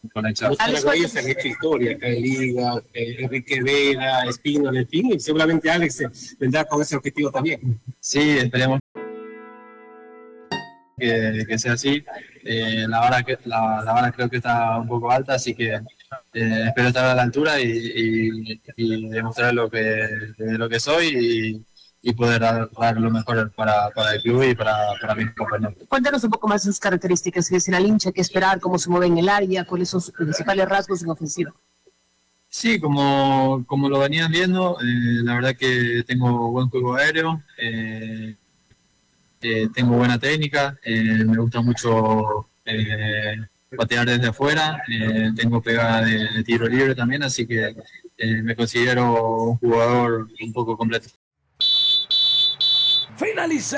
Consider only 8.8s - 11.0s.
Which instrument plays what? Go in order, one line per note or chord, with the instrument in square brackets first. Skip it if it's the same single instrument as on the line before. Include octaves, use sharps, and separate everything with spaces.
[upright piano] A3 B3 E4
[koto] A#5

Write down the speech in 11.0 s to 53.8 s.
que, sea así. la, vara que, la, la vara creo que está un poco alta, así que eh, espero estar a la altura y, demostrar lo que, lo que soy y, poder dar, lo mejor para, el club y para, para mis compañeros. Cuéntanos un poco más de sus características, qué es el hincha, qué esperar, cómo se mueve en el área, cuáles son sus principales rasgos en ofensiva. Sí, como, como lo venían viendo, eh, la verdad que tengo buen juego aéreo, eh, tengo buena técnica, me gusta mucho patear desde afuera, eh, tengo pegada de, tiro libre también, así que eh, me considero un jugador un poco completo. Finaliza